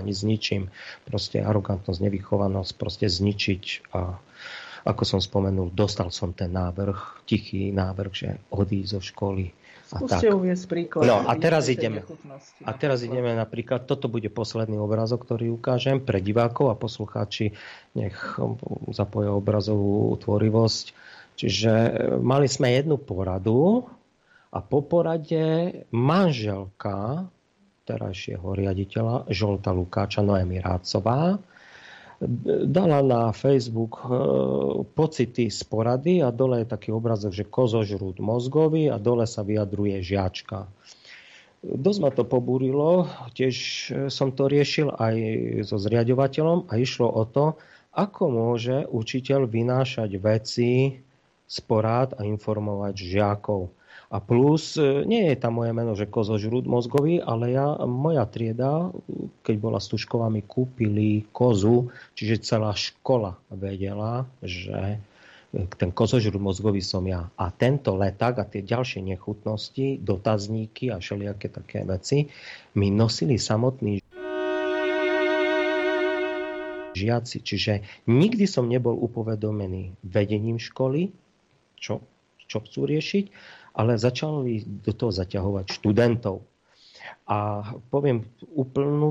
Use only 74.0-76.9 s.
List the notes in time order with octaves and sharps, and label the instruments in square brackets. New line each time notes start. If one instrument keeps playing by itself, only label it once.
[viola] D#4 F#4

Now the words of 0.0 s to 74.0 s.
ani s ničím. Proste arogantnosť, nevychovanosť, proste zničiť a ako som spomenul, dostal som ten návrh, tichý návrh, že odísť zo školy. A tak. príklad. No a teraz ideme. A teraz ideme napríklad, toto bude posledný obrazok, ktorý ukážem pre divákov a poslucháči, nech zapoja obrazovú tvorivosť Čiže e, mali sme jednu poradu a po porade manželka terajšieho riaditeľa Žolta Lukáča Noemi Rácová dala na Facebook e, pocity z porady a dole je taký obrazok, že kozožrút mozgový a dole sa vyjadruje žiačka. Dosť ma to pobúrilo, tiež som to riešil aj so zriadovateľom a išlo o to, ako môže učiteľ vynášať veci z porád a informovať žiakov. A plus, e, nie je tam moje meno, že kozožrúd mozgový, ale ja, moja trieda, keď bola s tuškovami, kúpili kozu, čiže celá škola vedela, že ten kozožrúd mozgový som ja. A tento leták a tie ďalšie nechutnosti, dotazníky a všelijaké také veci mi nosili samotní